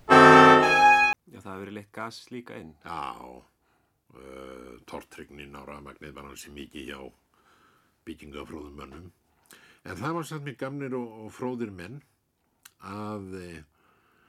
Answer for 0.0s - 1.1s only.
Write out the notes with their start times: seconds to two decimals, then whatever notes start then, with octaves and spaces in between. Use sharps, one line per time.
0.10 F#2 D#3 C4 A4
0.63 G#5